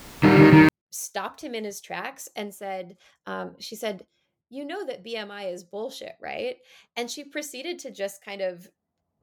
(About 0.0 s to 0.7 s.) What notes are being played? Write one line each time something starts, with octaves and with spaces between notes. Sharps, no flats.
D#3 G3
D#3
D#3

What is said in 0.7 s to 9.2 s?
stopped him in his tracks and said, um, she said, you know that BMI is bullshit, right? And she proceeded to just kind of